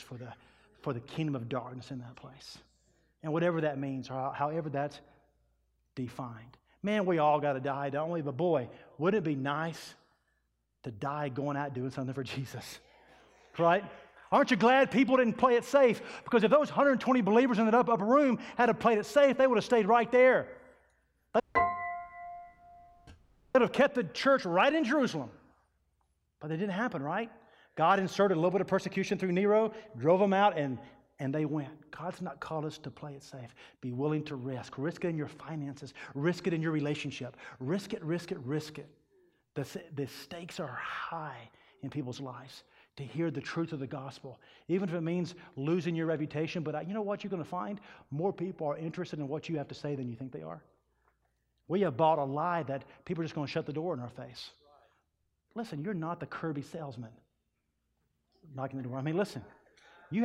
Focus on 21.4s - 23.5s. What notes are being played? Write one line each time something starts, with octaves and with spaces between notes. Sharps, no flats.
F5 C6 B6